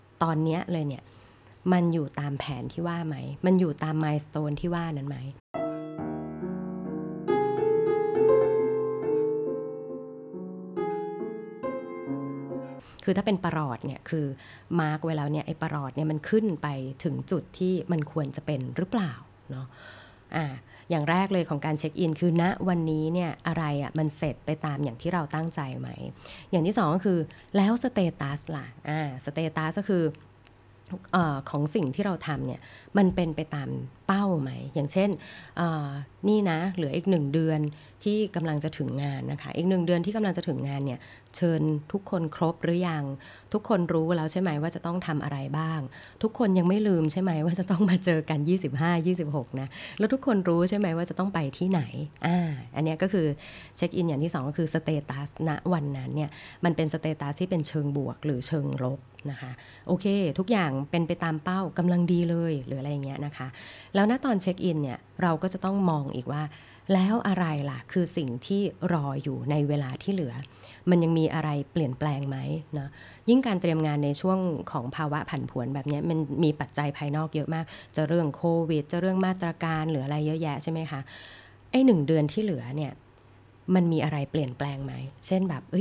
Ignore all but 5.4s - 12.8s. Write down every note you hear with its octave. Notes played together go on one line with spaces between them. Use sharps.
D#3 E5
D#2
F#3
D#3
C3 G#4
A4
E3
G#4
C3 A4
C5
A4
C3
D#3 A4
C4
C4
F#3
E3 G#4
A3
C4 C5
C#3
C4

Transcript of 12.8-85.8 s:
คือถ้าเป็นปรอทเนี่ยคือ mark ไว้แล้วเนี่ยไอ้ประหลอดเนี่ยมันขึ้นไป ถึงจุดที่มันควรจะเป็นหรือเปล่าเนาะอ่าอย่างแรกเลยของการเช็คอิน คือณวันนี้เนี่ยอะไรอะ่ะมันเสร็จไปตามอย่างที่เราตั้งใจไหมอย่างที่สองก็คือ แล้ว status ล่ะอ่า status ก็คือ อของสิ่งที่เราทำเนี่ยมันเป็นไปตามเป้าไหม อย่างเช่นนี่นะเหลืออีกหนึ่งเดือนที่กำลังจะถึงงานนะคะ อีกหนึ่งเดือนที่กำลังจะถึงงานเนี่ยเชิญทุกคนครบหรือยังทุกคนรู้แล้วใช่ไหมว่าจะต้องทำอะไรบ้างทุกคนยังไม่ลืมใช่ไหมว่าจะต้องมาเจอกัน 25 26 นะ แล้วทุกคนรู้ใช่ไหมว่าจะต้องไปที่ไหนอ่าอันนี้ก็คือเช็คอินอย่างที่สองก็คือสเตตัสณวันนั้นเนี่ย มันเป็น status ที่เป็นเชิงบวกหรือเชิงลบนะคะ โอเคทุกอย่างเป็นไปตามเป้ากำลังดีเลยหรืออะไรเงี้ยนะคะแล้วณตอนเช็คอินเนี่ยเราก็จะต้องมองอีกว่าแล้วอะไรล่ะ คือสิ่งที่รออยู่ในเวลาที่เหลือมันยังมีอะไรเปลี่ยนแปลงไหมนะยิ่งการเตรียมงานในช่วงของภาวะผันผวนแบบนี้มันมีปัจจัยภายนอกเยอะมากจะเรื่องโควิด จะเรื่องมาตรการหรืออะไรเยอะแยะใช่ไหมคะไอ้หนึ่งเดือนที่เหลือเนี่ยมันมีอะไรเปลี่ยนแปลงไหมเช่นแบบ